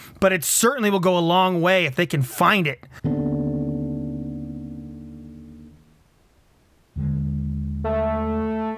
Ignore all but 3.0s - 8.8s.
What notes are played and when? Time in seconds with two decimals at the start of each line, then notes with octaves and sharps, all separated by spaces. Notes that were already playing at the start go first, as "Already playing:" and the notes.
3.04 D#2 D3 D#3 B3 C4
6.96 D#2 D3 G#3
7.84 A3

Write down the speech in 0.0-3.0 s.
but it certainly will go a long way if they can find it